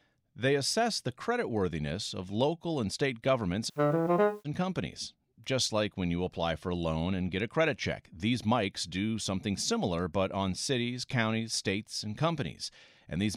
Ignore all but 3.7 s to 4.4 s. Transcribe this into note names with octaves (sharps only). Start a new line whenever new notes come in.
D3
E3
F3
G#3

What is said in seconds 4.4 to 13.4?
and companies. Just like when you apply for a loan and get a credit check, these Mikes do something similar but on cities, counties, states, and companies. And these